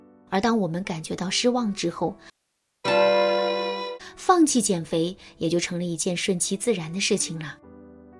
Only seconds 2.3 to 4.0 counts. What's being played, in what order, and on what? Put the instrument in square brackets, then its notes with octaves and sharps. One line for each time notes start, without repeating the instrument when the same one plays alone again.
[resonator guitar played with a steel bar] G3 A5 [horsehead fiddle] F4 [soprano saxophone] B4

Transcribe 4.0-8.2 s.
放弃减肥也就成了一件顺其自然的事情了。